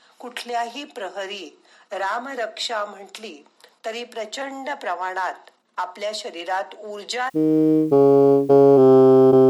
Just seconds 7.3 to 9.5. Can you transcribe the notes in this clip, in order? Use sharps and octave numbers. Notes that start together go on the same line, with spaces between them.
D#3
C#3
C#3
C3
C3